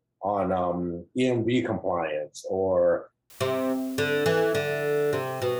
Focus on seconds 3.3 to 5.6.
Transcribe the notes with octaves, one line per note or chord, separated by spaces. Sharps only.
C3
D3
E3
D3
C3
B2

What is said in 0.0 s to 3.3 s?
on um, EMV compliance or